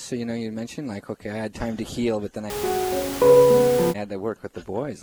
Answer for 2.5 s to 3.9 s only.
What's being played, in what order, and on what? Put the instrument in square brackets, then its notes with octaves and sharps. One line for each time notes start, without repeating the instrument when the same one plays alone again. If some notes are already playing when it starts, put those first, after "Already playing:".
Already playing: [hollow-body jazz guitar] G#4
[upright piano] F#4
C#4
[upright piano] C#3 [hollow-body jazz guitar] B4
[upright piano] B3
F3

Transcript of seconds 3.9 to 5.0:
had to work with the boys.